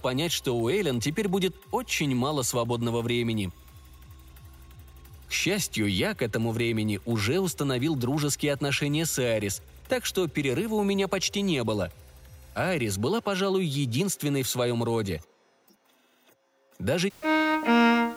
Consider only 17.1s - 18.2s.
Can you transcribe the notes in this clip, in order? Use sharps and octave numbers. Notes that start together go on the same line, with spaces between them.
D#4
A#3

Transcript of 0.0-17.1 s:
понять, что у Эйлен теперь будет очень мало свободного времени. К счастью, я к этому времени уже установил дружеские отношения с Айрис, так что перерыва у меня почти не было. Айрис была, пожалуй, единственной в своем роде. Даже